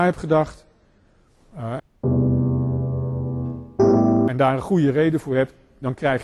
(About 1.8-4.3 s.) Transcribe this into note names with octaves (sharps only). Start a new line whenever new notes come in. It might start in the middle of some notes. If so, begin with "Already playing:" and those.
F1 E2 C3 G3
A1 A2 G3 B3 E4 G4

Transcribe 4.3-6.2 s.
en daar een goede reden voor hebt, dan krijg